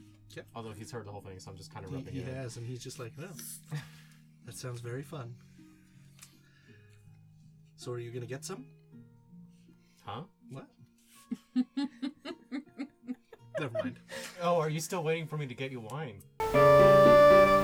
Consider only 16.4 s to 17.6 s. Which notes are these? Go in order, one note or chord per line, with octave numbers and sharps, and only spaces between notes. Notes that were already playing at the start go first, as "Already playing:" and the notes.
Already playing: A4
C#3 D5
G3
D4
G3
D5